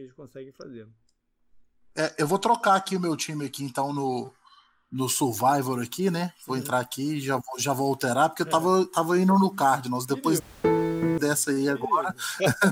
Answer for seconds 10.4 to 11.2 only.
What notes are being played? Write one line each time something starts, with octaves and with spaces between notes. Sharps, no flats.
E3 A4
E3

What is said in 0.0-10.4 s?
eles conseguem fazer. É, eu vou trocar aqui o meu time aqui, então, no, no Survivor aqui, né? Vou uhum. entrar aqui e já, já vou alterar, porque eu tava, é. tava indo no Cardinals, depois